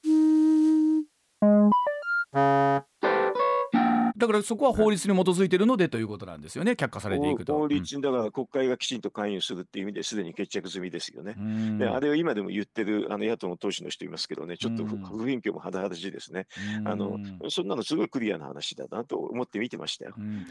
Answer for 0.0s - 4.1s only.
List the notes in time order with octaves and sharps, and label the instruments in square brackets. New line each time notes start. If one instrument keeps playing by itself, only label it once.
[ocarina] D#4
[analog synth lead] G#3
B5
D5
F6
[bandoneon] C#3
[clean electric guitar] G4 A4 B4 C5 D5
B4 C#5
A#3 D4 F#5 G5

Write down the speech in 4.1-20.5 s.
だからそこは法律に基づいてるのでということなんですよね。却下されていくと。法律だから国会がきちんと関与するっていう意味ですでに決着済みですよね。であれを今でも言ってるあの野党の党首の人いますけどね、ちょっと不雰囲気も肌々しいですね。あのそんなのすごいクリアな話だなと思って見てましたよ。